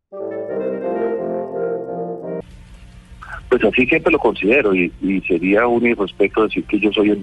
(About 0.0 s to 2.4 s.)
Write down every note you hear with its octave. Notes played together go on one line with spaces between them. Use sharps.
A2 G3 G4
A4
C2 C3 D#3 G3 A#4
C5
A#4
C2 C3 F3 A3 C5
A#4
F2 C3 F3 A3
C2 C3 F3 A#4
C2 A#2 F3
C3 D#3 G3 A#4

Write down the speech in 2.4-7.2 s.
Pues así siempre lo considero y, y sería un irrespeto decir que yo soy el